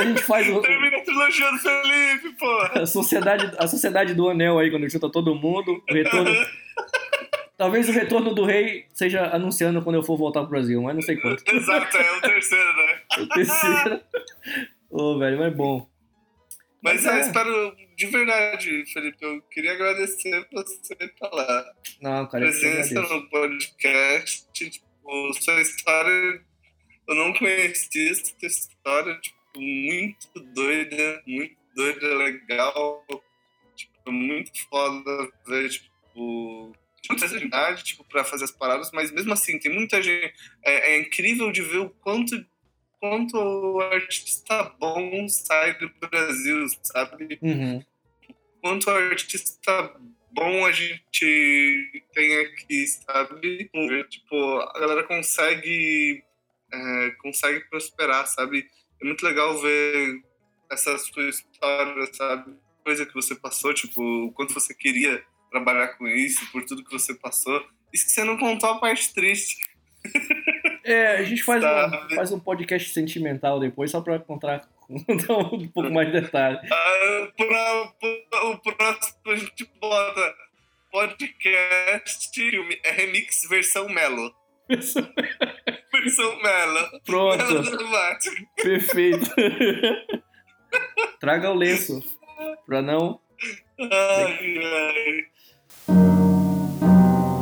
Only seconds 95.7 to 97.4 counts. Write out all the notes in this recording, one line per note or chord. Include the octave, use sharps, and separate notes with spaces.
F#2 D3 F#3 A#3 C#4 D#4
F2 C3 D#3 F#3 B3 D#4